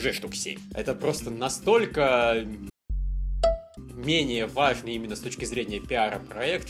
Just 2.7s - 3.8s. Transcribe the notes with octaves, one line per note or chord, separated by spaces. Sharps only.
F#1
E5